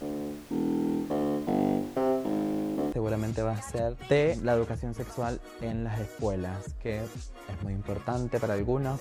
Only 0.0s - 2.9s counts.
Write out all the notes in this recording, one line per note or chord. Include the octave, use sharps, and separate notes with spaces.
D2
E1
D2
G1
C3
G#1
D2